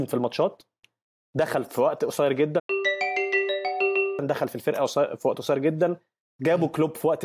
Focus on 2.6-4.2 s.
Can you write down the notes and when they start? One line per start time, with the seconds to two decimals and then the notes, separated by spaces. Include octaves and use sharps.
2.69 G4
2.85 D5 B6
3.01 F#5 D7
3.16 G4 C7
3.32 G4 B6
3.49 D5
3.65 F#5
3.80 G4
3.96 G4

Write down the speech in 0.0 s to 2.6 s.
في الماتشات. دخل في وقت قصير جدا